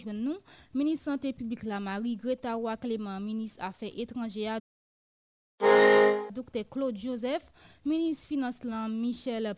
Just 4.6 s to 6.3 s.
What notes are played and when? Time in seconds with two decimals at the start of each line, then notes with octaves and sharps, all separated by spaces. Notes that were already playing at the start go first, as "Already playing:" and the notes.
5.63 G#3 C4 A#4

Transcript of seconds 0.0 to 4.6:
joindre nous ministre santé publique la Marie Greta Clément ministre affaires étrangères